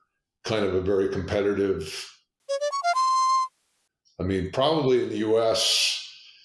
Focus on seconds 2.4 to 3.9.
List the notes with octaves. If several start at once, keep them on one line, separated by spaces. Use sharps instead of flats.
C#5
D5
C#6
F5
C6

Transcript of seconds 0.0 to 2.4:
kind of a very competitive.